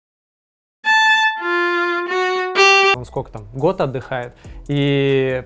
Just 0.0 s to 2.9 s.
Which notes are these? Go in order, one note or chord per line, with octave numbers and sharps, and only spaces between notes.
A5
F4
F#4
G4